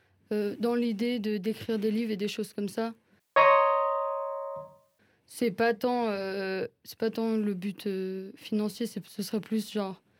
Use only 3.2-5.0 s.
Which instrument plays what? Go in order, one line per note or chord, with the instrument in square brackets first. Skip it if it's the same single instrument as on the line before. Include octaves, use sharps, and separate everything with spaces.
[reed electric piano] C#5 D#5 A#5 C6 D#6